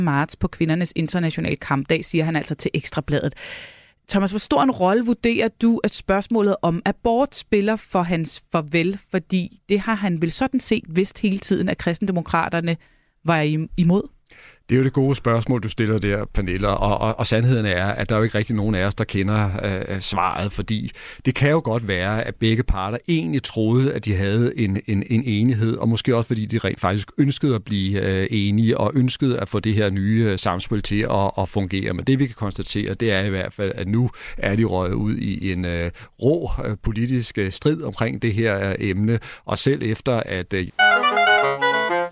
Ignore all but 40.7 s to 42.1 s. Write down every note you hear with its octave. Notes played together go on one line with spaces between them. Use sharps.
G#3 F#5
F5
B3
D5
G#3 F5
G#3 F#5
F5
C#3
C#3 B4
A3 B4
F3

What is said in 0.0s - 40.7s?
marts på kvindernes internationale kampdag, siger han altså til Ekstrabladet. Thomas, hvor stor en rolle vurderer du, at spørgsmålet om abort spiller for hans farvel? Fordi det har han vel sådan set vidst hele tiden, at kristendemokraterne var imod? Det er jo det gode spørgsmål, du stiller der, Pernille, og, og, og sandheden er, at der er jo ikke rigtig nogen af os, der kender øh, svaret, fordi det kan jo godt være, at begge parter egentlig troede, at de havde en, en, en enighed, og måske også fordi de rent faktisk ønskede at blive øh, enige, og ønskede at få det her nye øh, samspil til at, at fungere. Men det vi kan konstatere, det er i hvert fald, at nu er de røget ud i en øh, rå øh, politisk øh, strid omkring det her øh, emne, og selv efter, at øh,